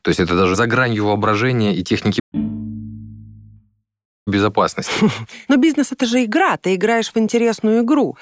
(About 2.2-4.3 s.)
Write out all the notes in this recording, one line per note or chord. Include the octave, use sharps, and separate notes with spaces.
G#1 A3 D4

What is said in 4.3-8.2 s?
безопасности. Но бизнес это же игра, ты играешь в интересную игру.